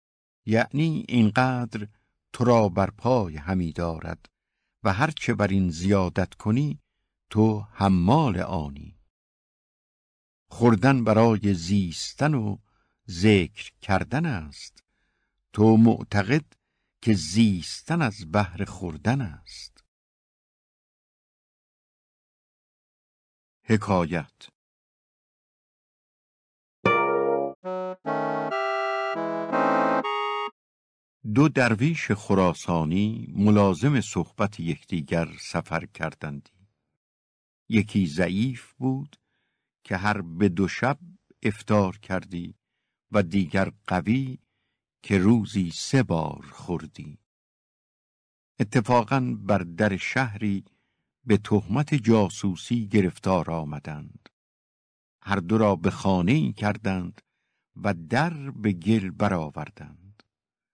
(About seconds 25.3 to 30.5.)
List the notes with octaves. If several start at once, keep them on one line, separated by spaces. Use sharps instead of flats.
C#2 C#3 A#4 D5
F#3
D#3 A3 C#4
G4 E5 F6
E3 G#3 E4
E3 A3 C4 C#4 D#4 C5
G#4 A#5 C#6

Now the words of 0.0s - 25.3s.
یعنی اینقدر تو را بر پای همی دارد و هرچه بر این زیادت کنی تو حمال آنی. خوردن برای زیستن و ذکر کردن است. تو معتقد که زیستن از بهر خوردن است. حکایت.